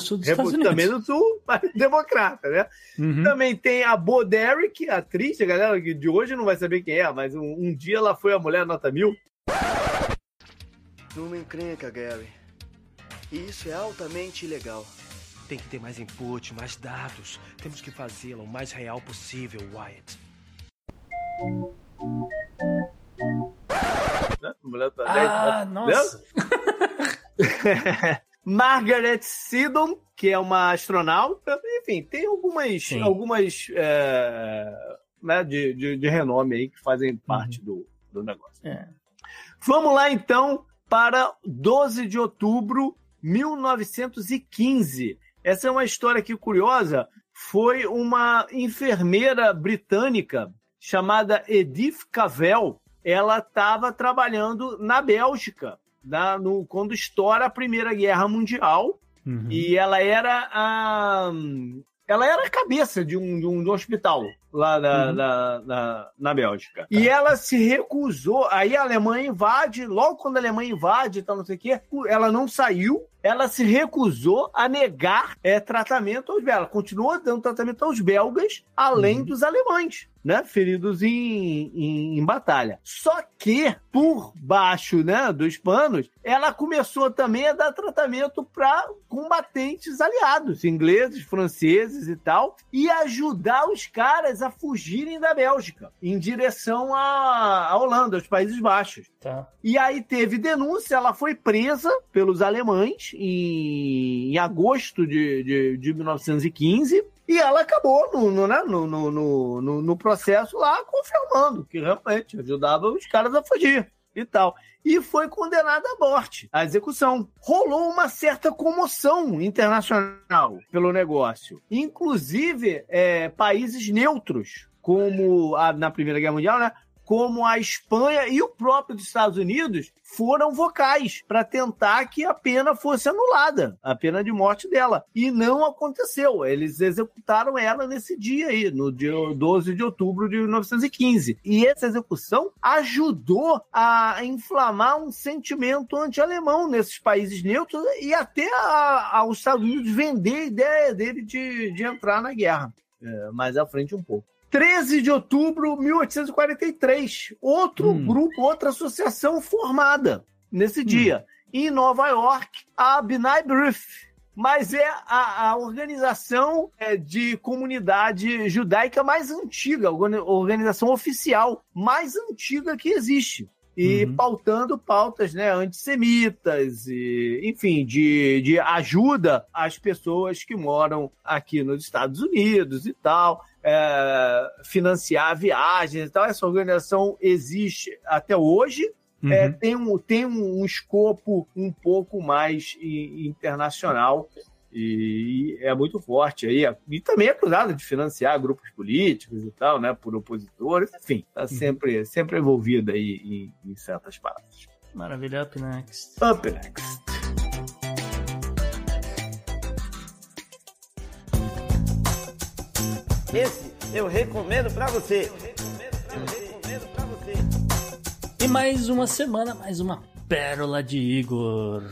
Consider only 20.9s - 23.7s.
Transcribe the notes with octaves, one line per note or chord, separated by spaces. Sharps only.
F5
A#2 F#3 D4
B2 A#3 D4
D#5
F3 B3 D4 D5
B2 A#3 D4 D#5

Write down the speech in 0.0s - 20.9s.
sul dos Estados Unidos. Também do sul, mas democrata, né? Uhum. Também tem a Bo a atriz, a galera que de hoje não vai saber quem é, mas um, um dia ela foi a mulher nota mil. Numa encrenca, Gary. E isso é altamente ilegal. Tem que ter mais input, mais dados. Temos que fazê-la o mais real possível, Wyatt.